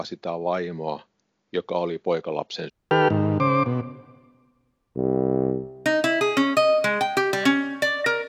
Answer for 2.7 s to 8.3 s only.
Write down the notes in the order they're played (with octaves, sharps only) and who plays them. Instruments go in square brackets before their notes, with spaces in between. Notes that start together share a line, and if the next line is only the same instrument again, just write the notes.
[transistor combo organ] D#3 G4 A4 B4 G5 F6
G#2 D#3
C#3 C5 D6
B2
[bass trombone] C2
[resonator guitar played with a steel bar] D#4
E4
G#4
C#4
D#5
G#3
G5
G4
G3
C#4
D5
A#4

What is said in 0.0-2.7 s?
sitä vaimoa, joka oli poikalapsen